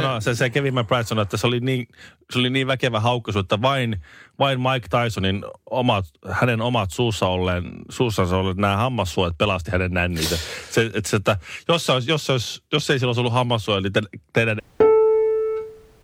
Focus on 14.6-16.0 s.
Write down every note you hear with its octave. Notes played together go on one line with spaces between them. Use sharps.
A4